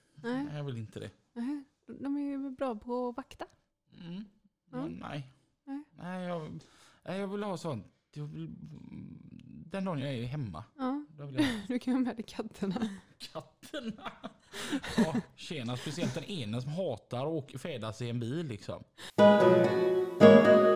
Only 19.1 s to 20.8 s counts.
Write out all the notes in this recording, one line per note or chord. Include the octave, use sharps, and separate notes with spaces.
G#3 B4
B2 F3 F#3
F#4
E3 G#3 A#3 E4 C#5
F#4 D#5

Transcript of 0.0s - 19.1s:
Nej. jag vill inte det. Nej. De är ju bra på att vakta. Mm. Ja. Nej. Nej. Nej, jag, jag vill ha sånt. Den dagen jag är hemma, Ja. jag Du kan ha med dig katterna. katterna. Ja, tjena, speciellt den ena som hatar att färdas i en bil liksom.